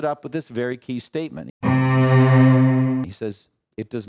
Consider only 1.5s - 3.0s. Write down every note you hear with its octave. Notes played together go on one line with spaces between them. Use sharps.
C3